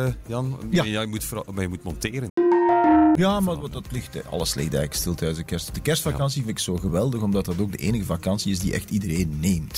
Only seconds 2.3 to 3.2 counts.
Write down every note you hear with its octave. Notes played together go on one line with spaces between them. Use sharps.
F4
A#5
F5
D#4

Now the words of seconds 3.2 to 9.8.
Ja, maar dat ligt, alles ligt eigenlijk stil tijdens de kerst. De kerstvakantie ja. vind ik zo geweldig, omdat dat ook de enige vakantie is die echt iedereen neemt.